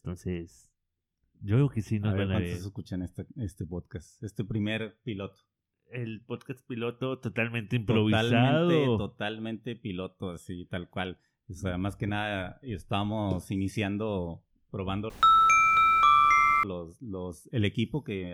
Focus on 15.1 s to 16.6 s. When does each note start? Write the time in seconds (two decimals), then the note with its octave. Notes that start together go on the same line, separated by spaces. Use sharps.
15.23 E6
15.50 D7
15.77 E6
16.03 D6
16.31 C7